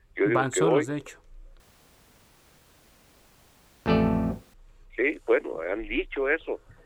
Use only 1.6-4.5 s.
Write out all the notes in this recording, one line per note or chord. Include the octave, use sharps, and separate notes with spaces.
A1 F2 A3 A4 D5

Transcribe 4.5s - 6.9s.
Sí, bueno, han dicho eso,